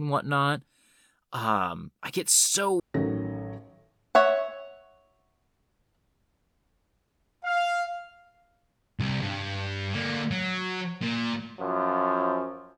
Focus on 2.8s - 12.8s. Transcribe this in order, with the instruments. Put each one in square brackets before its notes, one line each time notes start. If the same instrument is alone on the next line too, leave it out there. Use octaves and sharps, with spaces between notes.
[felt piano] A1 D#3 F#3 C#4 A4 A#6
[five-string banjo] C#5 E5 F#5
[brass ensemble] F5
[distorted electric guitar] C2
G2
D3 A#3
F#3
A#2
[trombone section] F#2 F3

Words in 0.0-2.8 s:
and whatnot. Um, I get so